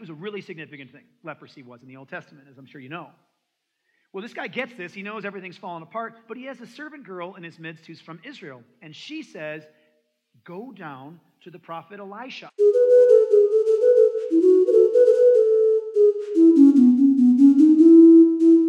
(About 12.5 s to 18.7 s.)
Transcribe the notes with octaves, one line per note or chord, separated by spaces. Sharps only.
G#4
B4
B4
A4
G#4
A4
A4
B4
A4
E4
F#4
B4
A4
B4
A4
B4
A4
G#4
E4
C#4
B3
C#4
B3
C#4
D#4
E4
E4